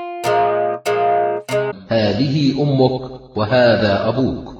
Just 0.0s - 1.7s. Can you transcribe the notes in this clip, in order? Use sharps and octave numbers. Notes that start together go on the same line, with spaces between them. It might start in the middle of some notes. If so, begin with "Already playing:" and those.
Already playing: F4
A#2 F3 G#3
A#2 F3 G#3
C3 F3 G#3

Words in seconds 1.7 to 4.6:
هذه أمك وهذا أبوك.